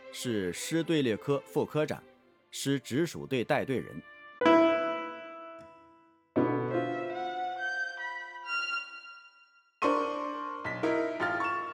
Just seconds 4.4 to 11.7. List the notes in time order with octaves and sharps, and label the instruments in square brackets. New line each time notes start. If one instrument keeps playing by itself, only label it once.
[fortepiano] E4 B4
B2 D3 B3
[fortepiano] F4 C5 [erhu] E5
[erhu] F#5
G6
B5
F6
[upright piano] D4 A#4 C5 C6 C#6 D#7
B1 B6
D#4 E4 A#4
A1 F4 F6 A6
C#6 E7